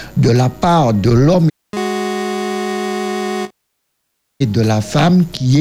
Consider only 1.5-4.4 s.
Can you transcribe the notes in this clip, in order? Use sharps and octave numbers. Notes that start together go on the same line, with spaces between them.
G#3 F#4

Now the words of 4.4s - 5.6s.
et de la femme qui